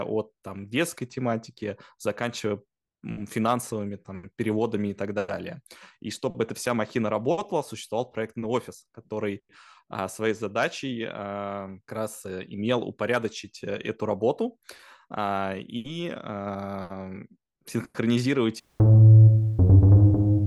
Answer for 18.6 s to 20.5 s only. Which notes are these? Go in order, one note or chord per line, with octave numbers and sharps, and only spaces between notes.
A2
F#2
G2
G2
G#2
G#2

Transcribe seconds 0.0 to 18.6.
от там детской тематики, заканчивая финансовыми там, переводами и так далее. И чтобы эта вся махина работала, существовал проектный офис, который а, своей задачей а, как раз э, имел упорядочить э, эту работу а, и а, синхронизировать